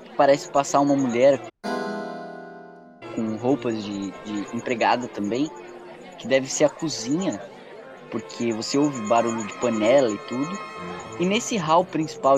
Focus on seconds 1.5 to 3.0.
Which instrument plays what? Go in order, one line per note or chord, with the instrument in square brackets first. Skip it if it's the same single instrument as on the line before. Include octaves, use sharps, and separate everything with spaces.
[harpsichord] F3 G3 G#3 B3 D4 E4